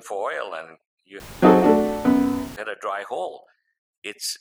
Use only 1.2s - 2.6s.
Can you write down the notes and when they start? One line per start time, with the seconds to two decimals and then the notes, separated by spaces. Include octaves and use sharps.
1.42 F#3 C4 D#4 F#4 G#4 A4
1.62 A3 D4 F#4
2.05 F#2 B3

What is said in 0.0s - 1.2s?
for oil and you